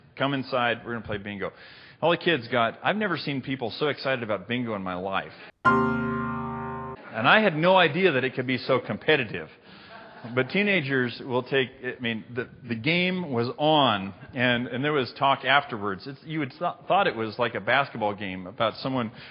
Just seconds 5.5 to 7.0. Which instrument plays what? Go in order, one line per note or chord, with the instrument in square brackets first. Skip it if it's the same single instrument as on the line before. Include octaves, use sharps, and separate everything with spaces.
[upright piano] D#2 C3 C6 F6